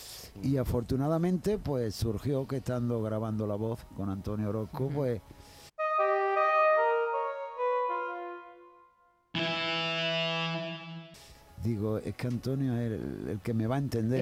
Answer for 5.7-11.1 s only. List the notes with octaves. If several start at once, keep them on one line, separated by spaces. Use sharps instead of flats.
D#5
G4
D#5
A#4
C#5
B4
F4
E3 E4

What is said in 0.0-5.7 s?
Y afortunadamente, pues surgió que estando grabando la voz con Antonio Orozco, pues